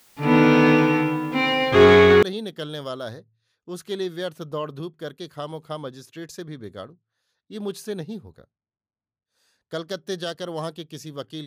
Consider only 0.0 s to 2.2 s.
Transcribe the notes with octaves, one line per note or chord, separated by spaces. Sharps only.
D3 D#3 B3
C4
F#2 F#4 G#4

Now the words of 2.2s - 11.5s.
नहीं निकलने वाला है, उसके लिए व्यर्थ दौड़ धूप करके खामो खां मजिस्ट्रेट से भी बिगाड़ू। ये मुझसे नहीं होगा। कलकत्ते जाकर वहाँ के किसी वकील